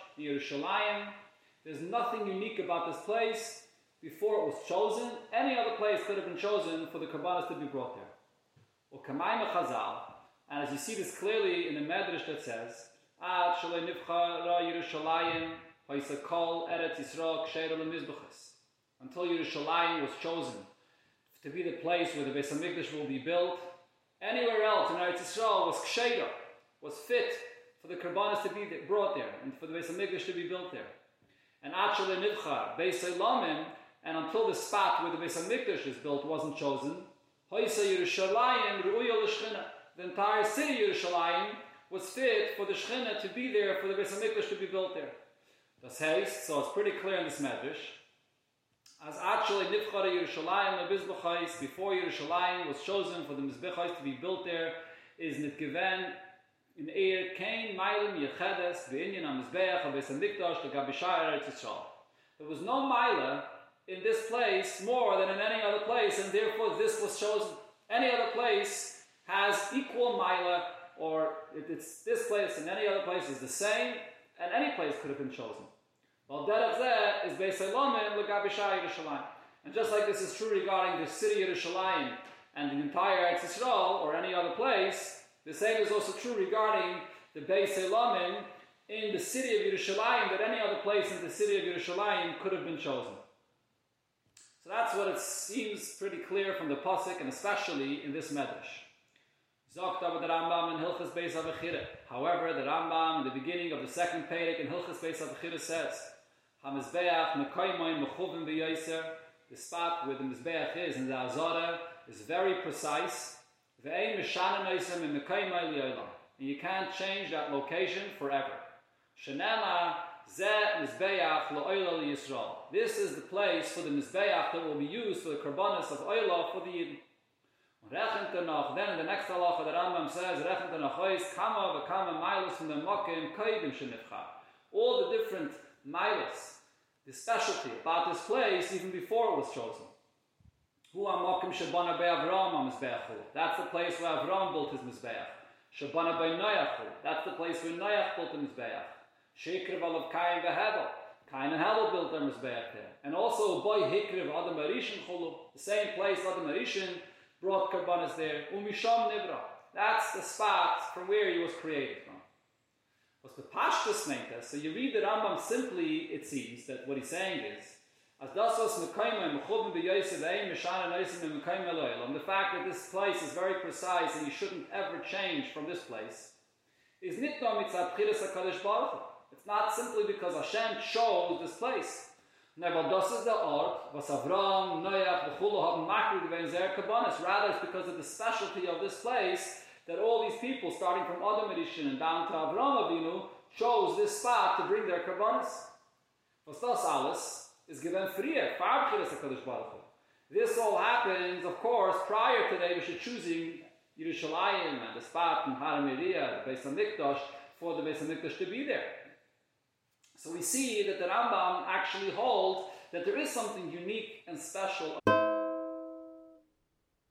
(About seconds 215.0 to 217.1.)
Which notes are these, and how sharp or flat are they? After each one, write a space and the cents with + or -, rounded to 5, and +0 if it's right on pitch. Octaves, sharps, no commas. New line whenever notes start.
E4 -30 C5 -25